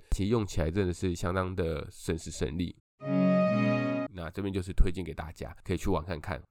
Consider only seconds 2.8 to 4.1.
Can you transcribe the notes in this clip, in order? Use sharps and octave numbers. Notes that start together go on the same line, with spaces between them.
C#3 F#3 C#4 D#5
B2 G#3 C#4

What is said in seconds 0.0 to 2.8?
其实用起来真的是相当的省时省力。